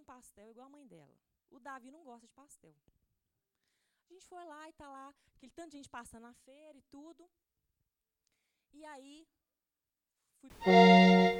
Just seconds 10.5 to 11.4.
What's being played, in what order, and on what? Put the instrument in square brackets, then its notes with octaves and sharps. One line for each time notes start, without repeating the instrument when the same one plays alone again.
[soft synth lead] F#3 [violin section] A#4 F5 A#5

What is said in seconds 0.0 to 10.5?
pastel igual a mãe dela. O Davi não gosta de pastel. A gente foi lá e tá lá, aquele tanto de gente passando na feira e tudo. E aí, fui